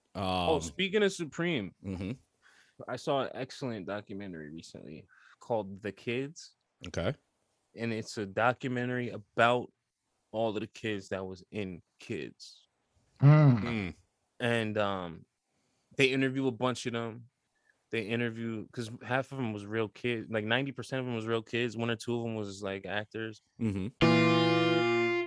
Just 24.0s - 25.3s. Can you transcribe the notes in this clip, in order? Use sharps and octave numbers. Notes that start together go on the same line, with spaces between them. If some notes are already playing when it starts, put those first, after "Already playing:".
A#2 E3 F4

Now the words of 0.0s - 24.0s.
Um, oh, speaking of Supreme, mhm, I saw an excellent documentary recently called The Kids, okay. and it's a documentary about all of the kids that was in Kids. Mm. Mm, and um they interview a bunch of them. They interview because half of them was real kids like 90% of them was real kids. One or two of them was like actors hmm